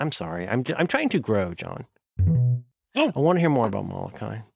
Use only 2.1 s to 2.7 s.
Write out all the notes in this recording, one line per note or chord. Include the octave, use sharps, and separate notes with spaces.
F#2
E3
B2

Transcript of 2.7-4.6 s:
Oh. I want to hear more about Molokai.